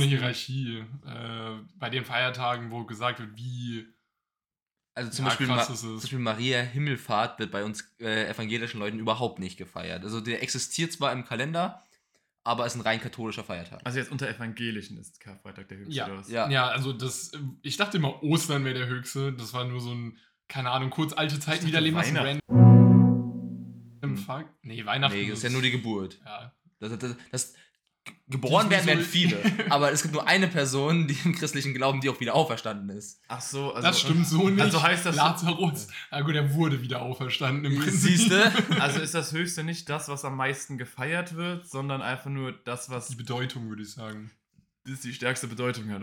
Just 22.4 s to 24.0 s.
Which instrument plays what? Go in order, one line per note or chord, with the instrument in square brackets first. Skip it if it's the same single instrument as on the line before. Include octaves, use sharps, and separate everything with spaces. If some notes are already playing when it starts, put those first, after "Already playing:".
[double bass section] A#2 F#3 B3